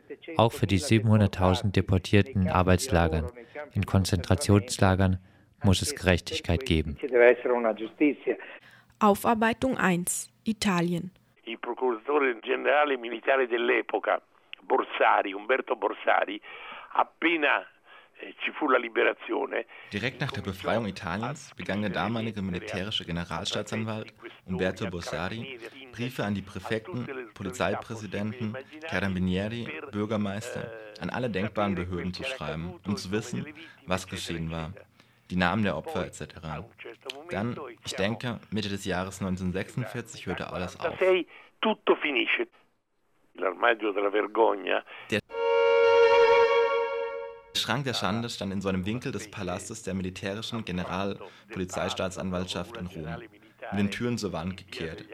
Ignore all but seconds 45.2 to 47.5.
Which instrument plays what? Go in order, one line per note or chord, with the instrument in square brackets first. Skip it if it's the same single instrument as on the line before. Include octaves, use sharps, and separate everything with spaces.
[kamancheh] A#4 C#5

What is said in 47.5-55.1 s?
Schrank der Schande stand in so einem Winkel des Palastes der militärischen Generalpolizeistaatsanwaltschaft in Rom mit den Türen zur Wand gekehrt.